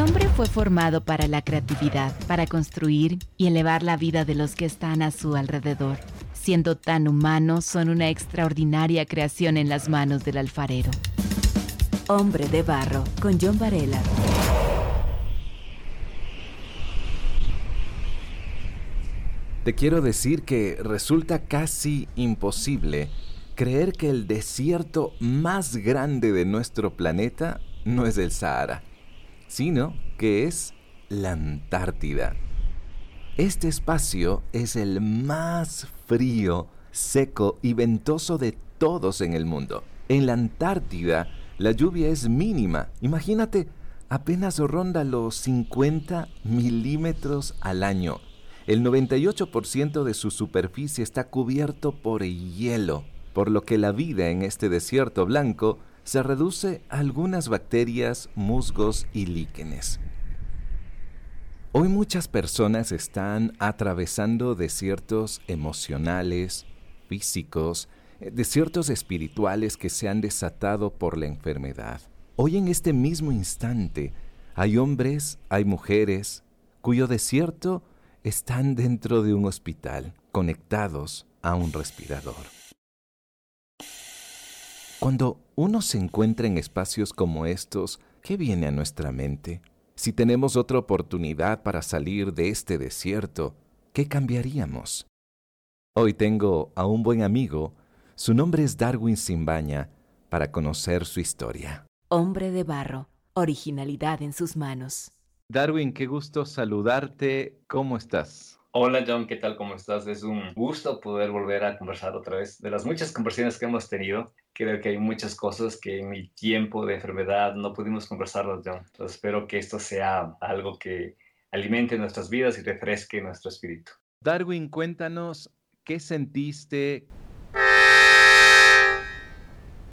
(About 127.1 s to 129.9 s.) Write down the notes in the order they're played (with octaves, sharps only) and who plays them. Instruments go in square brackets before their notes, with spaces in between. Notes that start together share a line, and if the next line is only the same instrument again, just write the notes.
[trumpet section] G4 A4 C5 D#5 G#5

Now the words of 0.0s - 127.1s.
hombre fue formado para la creatividad, para construir y elevar la vida de los que están a su alrededor. Siendo tan humanos, son una extraordinaria creación en las manos del alfarero. Hombre de Barro, con John Varela. Te quiero decir que resulta casi imposible creer que el desierto más grande de nuestro planeta no es el Sahara, sino que es la Antártida. Este espacio es el más frío, seco y ventoso de todos en el mundo. En la Antártida, la lluvia es mínima. Imagínate, apenas ronda los 50 milímetros al año. El 98% de su superficie está cubierto por hielo, por lo que la vida en este desierto blanco se reduce a algunas bacterias, musgos y líquenes. Hoy muchas personas están atravesando desiertos emocionales, físicos, desiertos espirituales que se han desatado por la enfermedad. Hoy en este mismo instante hay hombres, hay mujeres, cuyo desierto están dentro de un hospital, conectados a un respirador. Cuando uno se encuentra en espacios como estos, ¿qué viene a nuestra mente? Si tenemos otra oportunidad para salir de este desierto, ¿qué cambiaríamos? Hoy tengo a un buen amigo su nombre es Darwin Simbaña para conocer su historia. Hombre de barro, originalidad en sus manos. Darwin, qué gusto saludarte. ¿Cómo estás? Hola John, ¿qué tal? ¿Cómo estás? Es un gusto poder volver a conversar otra vez. De las muchas conversaciones que hemos tenido, creo que hay muchas cosas que en mi tiempo de enfermedad no pudimos conversarlas, John. Entonces espero que esto sea algo que alimente nuestras vidas y refresque nuestro espíritu. Darwin, cuéntanos ¿Qué sentiste,